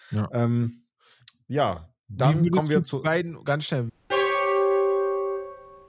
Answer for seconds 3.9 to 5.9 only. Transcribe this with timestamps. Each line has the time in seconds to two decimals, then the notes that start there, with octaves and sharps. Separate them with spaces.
4.10 G4 C5 C#5